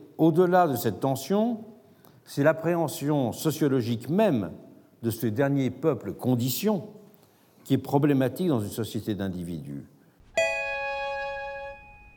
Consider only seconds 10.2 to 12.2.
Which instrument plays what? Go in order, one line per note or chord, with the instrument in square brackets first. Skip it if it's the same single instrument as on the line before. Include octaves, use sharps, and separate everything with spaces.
[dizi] C#5 [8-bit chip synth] E5 [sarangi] G#5 [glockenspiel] D#7